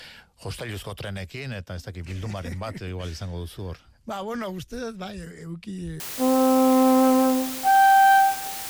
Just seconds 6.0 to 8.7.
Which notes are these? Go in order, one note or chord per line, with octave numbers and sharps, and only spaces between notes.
C4
G5